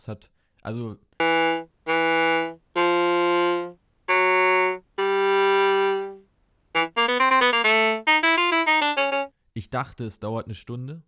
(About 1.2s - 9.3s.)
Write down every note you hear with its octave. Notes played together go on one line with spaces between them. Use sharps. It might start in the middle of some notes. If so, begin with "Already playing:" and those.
Already playing: E3
E3
F3
F#3
G3
E3
A#3
B3
C4
C4
B3
A#3
A3
D#4
E4
F4
E4
D#4
D4
C#4
C#4